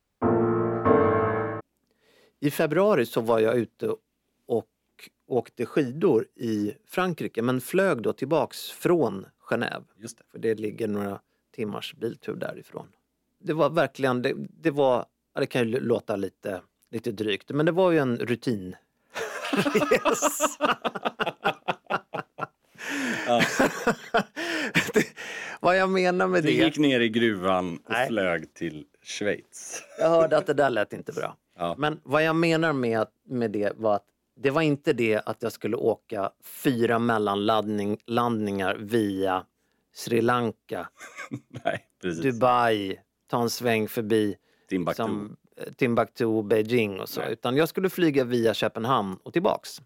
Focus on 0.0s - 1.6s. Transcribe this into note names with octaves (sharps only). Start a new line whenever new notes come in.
A#1 A#2 F3 A3
A1 G2 D#3 A3